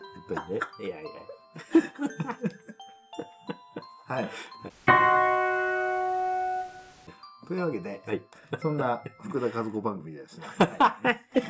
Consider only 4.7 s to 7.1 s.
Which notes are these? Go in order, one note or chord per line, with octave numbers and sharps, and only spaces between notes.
F#4 D#5 C6 C#6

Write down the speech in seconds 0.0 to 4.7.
本当にね。いやいや。はい。